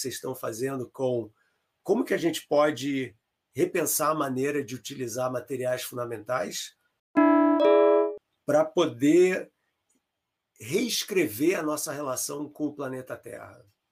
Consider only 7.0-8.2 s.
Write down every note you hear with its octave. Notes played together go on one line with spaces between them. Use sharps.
D4 E4
E4 G#4 D5